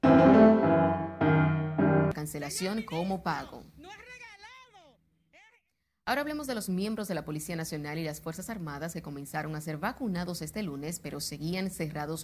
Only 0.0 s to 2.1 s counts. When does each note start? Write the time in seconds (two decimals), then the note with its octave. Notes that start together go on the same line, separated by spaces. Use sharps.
0.03 F#2 E3 C4
0.18 C4
0.26 G3
0.34 A3
0.63 F#2 E3
1.21 F#2 D#3
1.78 F#2 D#3 G3